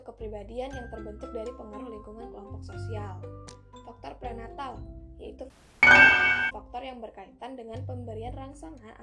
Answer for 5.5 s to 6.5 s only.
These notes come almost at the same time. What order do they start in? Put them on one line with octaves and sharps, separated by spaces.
C#7 F#6 G6 E7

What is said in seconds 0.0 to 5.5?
kepribadian yang terbentuk dari pengaruh lingkungan kelompok sosial. Faktor prenatal, yaitu